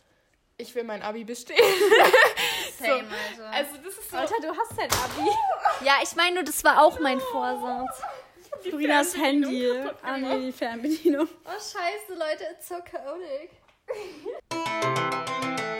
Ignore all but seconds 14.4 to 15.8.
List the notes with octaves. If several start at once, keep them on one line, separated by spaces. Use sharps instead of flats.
E4
A3
C3
E3
E3
C4
E3
A3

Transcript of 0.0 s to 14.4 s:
Ich will mein Abi bestehen. Same, Alter. Also das ist so... Alter, du hast dein Abi. ja, ich meine nur, das war auch mein Vorsatz. Florinas Handy. Ah, nee, die Fernbedienung. Oh, scheiße, Leute, it's so chaotic.